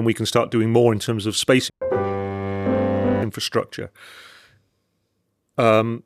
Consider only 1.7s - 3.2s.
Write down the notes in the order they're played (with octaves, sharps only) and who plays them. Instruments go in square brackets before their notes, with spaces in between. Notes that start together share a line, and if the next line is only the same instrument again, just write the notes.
[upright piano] C5
[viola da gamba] G2 [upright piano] G4 B4
[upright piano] A3 C4
B3